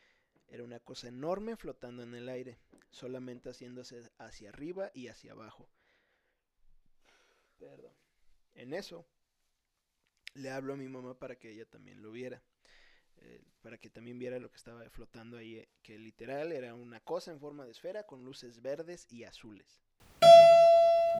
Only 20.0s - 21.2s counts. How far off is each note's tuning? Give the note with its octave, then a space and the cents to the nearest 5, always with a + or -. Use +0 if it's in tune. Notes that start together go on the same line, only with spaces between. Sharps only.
E5 +35